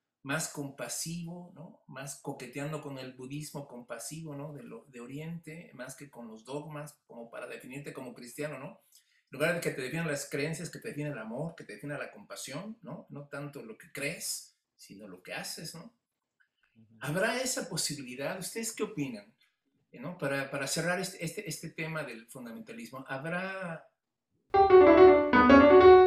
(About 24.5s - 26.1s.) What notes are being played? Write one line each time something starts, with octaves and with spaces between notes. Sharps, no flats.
G4
F#4
D4
E4
F#4
D4
B3
C#4
D4
F#4
F#4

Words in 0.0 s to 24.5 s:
más compasivo, ¿no? más coqueteando con el budismo compasivo ¿no? de, lo, de Oriente, más que con los dogmas, como para definirte como cristiano, ¿no? En lugar de que te definan las creencias, que te define el amor, que te defina la compasión, ¿no? No tanto lo que crees, sino lo que haces, ¿no? ¿Habrá esa posibilidad? ¿Ustedes qué opinan? ¿No? Para, para, cerrar este, este, este, tema del fundamentalismo, ¿habrá